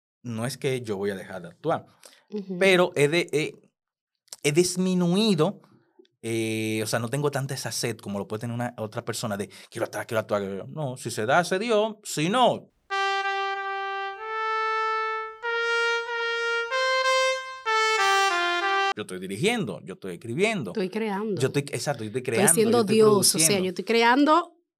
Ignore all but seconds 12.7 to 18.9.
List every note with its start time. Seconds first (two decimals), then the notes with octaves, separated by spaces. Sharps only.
12.92 G4
13.23 G4
13.55 G4
14.18 A4
15.45 A#4
16.08 A#4
16.72 C5
17.04 C5
17.67 A4
17.98 G4
18.30 F4
18.62 G4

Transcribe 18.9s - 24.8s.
yo estoy dirigiendo, yo estoy escribiendo. Estoy creando. yo estoy, exacto, yo estoy Estoy creando. siendo yo estoy Dios, o sea, yo estoy creando.